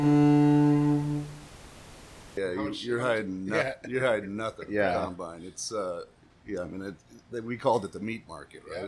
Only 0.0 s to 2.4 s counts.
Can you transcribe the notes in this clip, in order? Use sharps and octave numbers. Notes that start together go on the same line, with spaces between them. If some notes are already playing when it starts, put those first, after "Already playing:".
Already playing: D3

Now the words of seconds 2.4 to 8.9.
Yeah, you, you're, hiding. No, yeah. You're hiding nothing. Yeah. Yeah, combine. It's uh, Yeah, I mean, it, it, we called it the meat market, right?